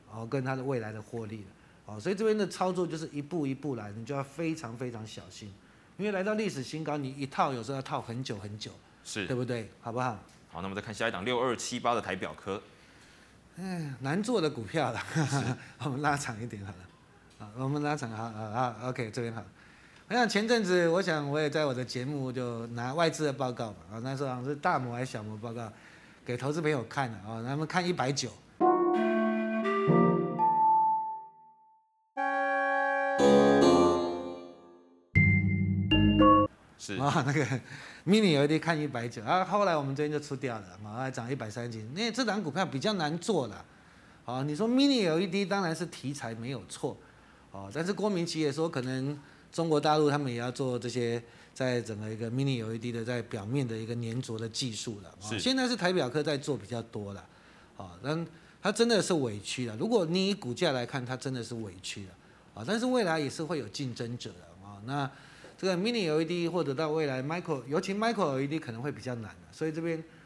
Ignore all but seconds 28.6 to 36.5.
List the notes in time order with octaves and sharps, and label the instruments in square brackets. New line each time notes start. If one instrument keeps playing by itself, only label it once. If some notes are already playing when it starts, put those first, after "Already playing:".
[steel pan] D#4 F4 F#4
[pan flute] A3
G4
[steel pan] D#3 F3 A#3
[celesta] A5
[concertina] C#4 C#5 G5
[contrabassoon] C#2 [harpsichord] G#3 B3
[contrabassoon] F2 [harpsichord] C4 D4
[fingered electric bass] G2 D#3 F#3 [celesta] C7
[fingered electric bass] G1 A#2 G#3 [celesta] D#4 F7
[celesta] D#4 C5 C#6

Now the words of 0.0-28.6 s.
哦，跟它的未来的获利了。哦，所以这边的操作就是一步一步来，你就要非常非常小心，因为来到历史新高，你一套有时候要套很久很久，是对不对？好不好？好，那我们再看下一档六二七八的台表科，嗯，难做的股票了，我们拉长一点好了。啊，我们拉长好啊啊，OK，这边好。我想前阵子，我想我也在我的节目就拿外资的报告嘛，啊，那时候好像是大摩还是小摩报告，给投资朋友看的啊，他们看一百九，